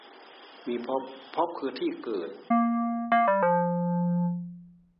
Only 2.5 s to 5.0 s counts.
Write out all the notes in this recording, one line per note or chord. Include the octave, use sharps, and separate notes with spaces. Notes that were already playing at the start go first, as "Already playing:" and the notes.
Already playing: A#3
A#3
G3
F3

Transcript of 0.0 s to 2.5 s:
มีพบพบคือที่เกิด